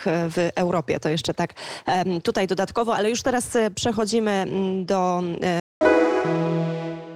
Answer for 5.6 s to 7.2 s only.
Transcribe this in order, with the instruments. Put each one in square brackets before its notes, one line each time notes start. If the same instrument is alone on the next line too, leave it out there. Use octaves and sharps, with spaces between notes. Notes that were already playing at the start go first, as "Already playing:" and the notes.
[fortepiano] D#4 B4 [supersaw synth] E4 F#4 G#4
[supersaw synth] E3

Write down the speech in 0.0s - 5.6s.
w Europie. To jeszcze tak tutaj dodatkowo, ale już teraz przechodzimy do